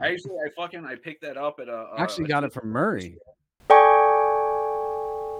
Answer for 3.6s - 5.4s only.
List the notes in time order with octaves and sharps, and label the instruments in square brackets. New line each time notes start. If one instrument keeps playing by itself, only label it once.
[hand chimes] A4 D5 G5 G#5 C#6